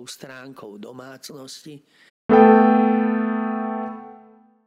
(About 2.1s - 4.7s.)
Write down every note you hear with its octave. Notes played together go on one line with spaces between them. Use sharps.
A3 B3 A4 G5